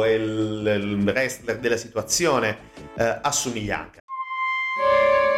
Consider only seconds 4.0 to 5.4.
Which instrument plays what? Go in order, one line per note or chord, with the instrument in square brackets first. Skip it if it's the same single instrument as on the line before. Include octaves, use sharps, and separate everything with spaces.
[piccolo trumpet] C6
[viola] C#5 D5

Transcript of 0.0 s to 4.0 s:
è il, il wrestler della situazione, eh, assomiglia anche